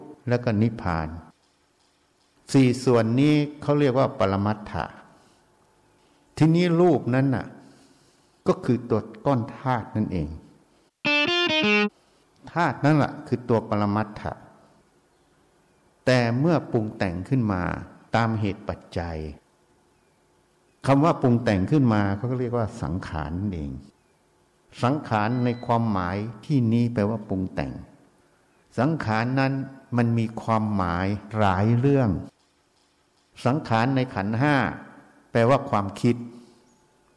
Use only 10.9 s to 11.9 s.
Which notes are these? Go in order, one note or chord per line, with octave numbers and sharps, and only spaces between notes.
D4
F4
D#4
G#3